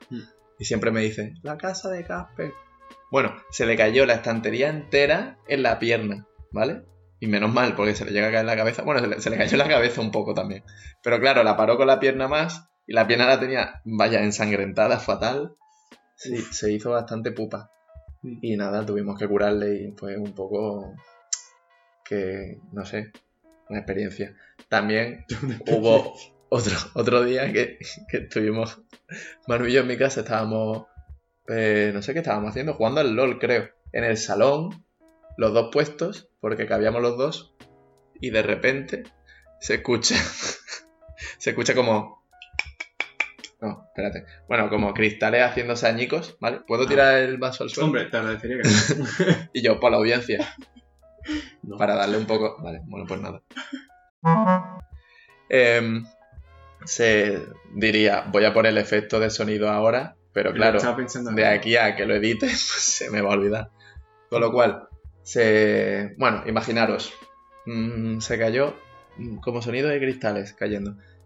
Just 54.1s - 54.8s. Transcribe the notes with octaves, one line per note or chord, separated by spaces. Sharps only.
E3
A3
F#3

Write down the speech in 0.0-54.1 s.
Mm. Y siempre me dice, la casa de Casper. Bueno, se le cayó la estantería entera en la pierna, ¿vale? Y menos mal, porque se le llega a caer en la cabeza. Bueno, se le, se le cayó la cabeza un poco también. Pero claro, la paró con la pierna más y la pierna la tenía, vaya, ensangrentada, fatal. Sí, se hizo bastante pupa. Y nada, tuvimos que curarle y fue un poco que, no sé, una experiencia. También hubo otro, otro día que, que estuvimos, Manu y yo en mi casa estábamos, eh, no sé qué estábamos haciendo, jugando al LOL creo, en el salón, los dos puestos, porque cabíamos los dos, y de repente se escucha, se escucha como... No, espérate. Bueno, como cristales haciéndose añicos, ¿vale? ¿Puedo tirar el vaso al suelo? Hombre, te agradecería que no. Y yo, por la audiencia. No. Para darle un poco. Vale, bueno, pues nada.